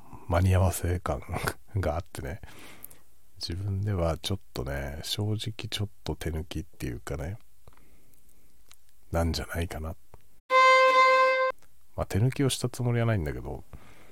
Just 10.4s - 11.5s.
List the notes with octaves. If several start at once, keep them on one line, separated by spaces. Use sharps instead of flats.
C5
C5